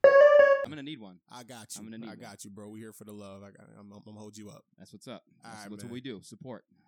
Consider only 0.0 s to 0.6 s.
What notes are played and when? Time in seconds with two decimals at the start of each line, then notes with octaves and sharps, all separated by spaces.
0.04 C#5
0.21 D5
0.39 C#5